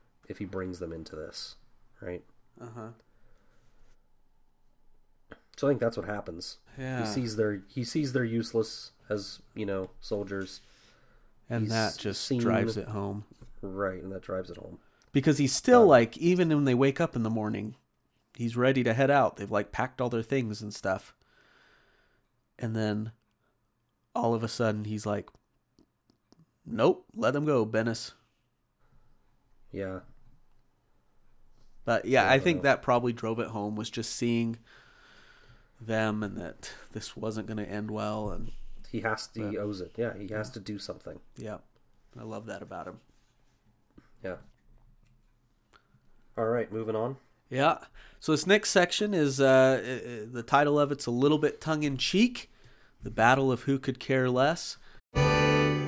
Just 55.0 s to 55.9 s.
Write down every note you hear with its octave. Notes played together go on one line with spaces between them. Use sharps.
D2 D3 B3 G4 A4 D5